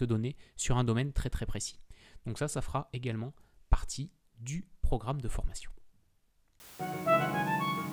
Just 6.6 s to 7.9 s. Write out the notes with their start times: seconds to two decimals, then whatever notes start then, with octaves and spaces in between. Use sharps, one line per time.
6.79 D#3 F#3 F#5
6.92 D#3 F#3
7.05 C#3 E3 E5
7.13 G#3
7.19 D#3 F#3 F#5
7.33 D#3 F#3 G#5
7.46 A5
7.59 C#6
7.77 D#3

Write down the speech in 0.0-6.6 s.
donner sur un domaine très très précis. Donc ça, ça fera également partie du programme de formation.